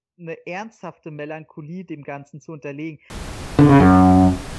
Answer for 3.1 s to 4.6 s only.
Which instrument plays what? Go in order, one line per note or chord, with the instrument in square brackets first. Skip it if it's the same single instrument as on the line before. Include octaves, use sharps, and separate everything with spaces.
[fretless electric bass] D3
C#3
F#2